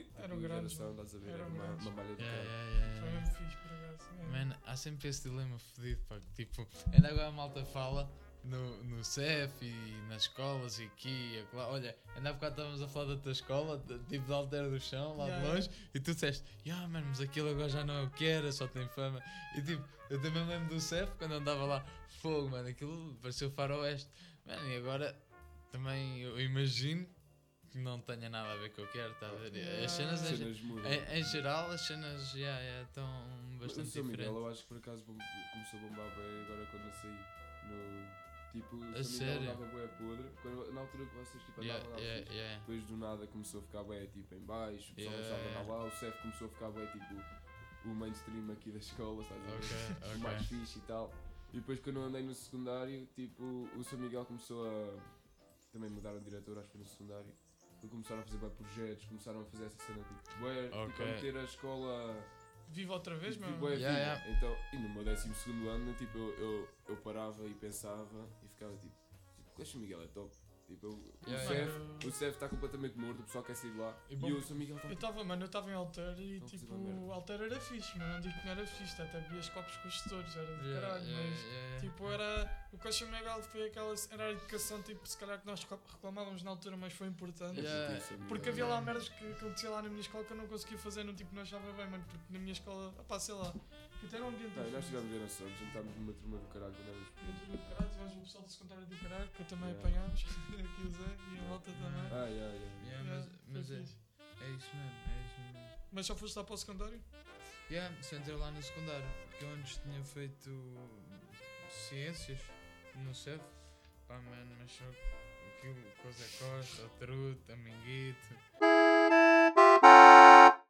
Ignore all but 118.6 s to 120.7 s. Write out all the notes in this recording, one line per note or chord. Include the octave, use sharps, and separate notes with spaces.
E4 G#4
E4 A5
F4 G4 E5
C#4 F4 A4 F#5 G5 A#5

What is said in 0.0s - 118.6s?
tua grandes, geração, mano. estás a ver, era uma, uma malha de Yeah, cara. yeah, yeah, Foi mesmo fixe, por acaso. yeah. Man, há sempre esse dilema fodido, pá. que, Tipo, ainda agora a malta fala no, no CEF e nas escolas e aqui e acolá. Olha, ainda há bocado estávamos a falar da tua escola, de- tipo de Alter do Chão, lá Yeah, de longe, e tu disseste, yeah, mano, mas aquilo agora já não é o que era, só tem fama. E tipo, eu também lembro do CEF quando andava lá, fogo, mano, aquilo pareceu faroeste. Mano, e agora também eu imagino que não tenha nada a ver com o que era, tá a ver? Yeah. As cenas em, ge- Cenas em, em geral, as cenas yeah, yeah, estão Mas o bastante São Miguel, diferentes. eu acho que por acaso começou a bombar bem agora quando eu saí. No, tipo, o A São Miguel sério? andava bué podre. Quando, na altura que vocês tipo, Yeah, andavam lá, yeah, vocês- yeah. depois do nada começou a ficar bem tipo, em baixo, o pessoal Yeah, começava a yeah. andar lá, o CEF começou a ficar bem tipo o mainstream aqui da escola, estás a ver? Ok, O mais fixe e tal. E depois quando eu andei no secundário, tipo, o São Miguel começou a. Também mudaram de diretor, acho que foi no secundário. Começaram a fazer bem projetos, começaram a fazer essa cena tipo, bué, tipo Ok. a meter a escola Viva outra vez, Tipo, meu. Yeah, vida. Então, e no meu 12 segundo ano, tipo, eu, eu, eu parava e pensava e ficava tipo, tipo, o Coxa Miguel é top. Tipo, o Yeah, CEF Mano, o CEF está completamente morto, o pessoal quer sair de lá. E E, bom- o São Miguel está Eu estava, mano, eu estava em Alter e a fazer tipo, uma merda. Alter era fixe, mas não digo que não era fixe, até bebias copos com os gestores, era de Yeah, caralho, yeah, mas yeah, yeah. tipo, era. O Coxa Miguel foi aquela. Era a educação, tipo, se calhar que nós reclamávamos na altura, mas foi importante. Yeah. Porque havia lá merdas que acontecia lá na minha escola que eu não conseguia fazer, não, tipo, não achava bem, mano, porque na minha escola, opá, sei lá, que até era um ambiente Não, nós tivemos na sorte, juntámos numa turma do caralho quando éramos Eu tive do caralho, tivemos o pessoal do secundário do caralho, que eu também Yeah. apanhámos, aqui o Zé e a volta também. Ah, yeah, yeah. Yeah, Yeah, mas foi mas é, fixe. é isso mesmo, é isso mesmo. Mas só foste lá para o secundário? Yeah, só entrei lá no secundário, porque eu antes tinha feito ciências no CEF. Pá, mano, mas só aquilo, coisa Costa, o Truto, a Minguito,